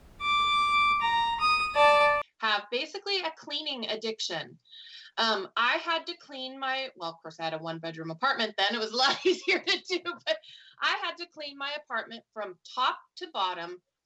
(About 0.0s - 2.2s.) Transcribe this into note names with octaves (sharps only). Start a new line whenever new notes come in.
D6
A#5
D#6
D5 A5